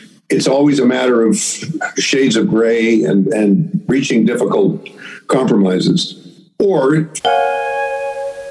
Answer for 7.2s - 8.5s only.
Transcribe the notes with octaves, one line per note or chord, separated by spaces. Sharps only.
A#4 C#5 F5 F#5 G#5